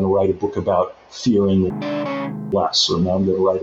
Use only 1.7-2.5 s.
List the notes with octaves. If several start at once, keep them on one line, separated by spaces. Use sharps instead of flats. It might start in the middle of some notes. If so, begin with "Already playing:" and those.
Already playing: C3 D#3 G#3
D4 D5
C#4 C#5